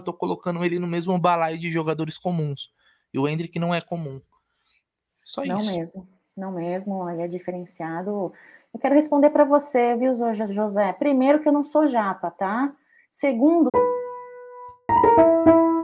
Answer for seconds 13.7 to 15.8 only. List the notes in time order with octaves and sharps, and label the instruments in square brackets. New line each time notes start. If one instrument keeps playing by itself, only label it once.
[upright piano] B4 B5
A#5
B5
A#4 A#5
E4 E5
E4 E5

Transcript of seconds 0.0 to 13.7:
eu tô colocando ele no mesmo balaio de jogadores comuns. E o Hendrick não é comum. Só não isso. Não mesmo, não mesmo. Ele é diferenciado. Eu quero responder para você, viu, José? Primeiro, que eu não sou japa, tá? Segundo,